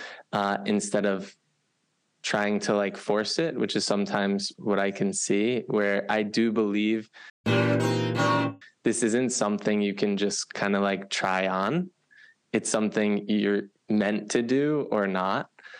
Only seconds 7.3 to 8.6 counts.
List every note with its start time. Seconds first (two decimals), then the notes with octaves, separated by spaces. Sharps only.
7.46 F#2 A#2 E3 G3
7.80 C4 D#4
8.15 F#2 D#3 C4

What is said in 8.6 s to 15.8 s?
this isn't something you can just kind of like try on. It's something you're meant to do or not.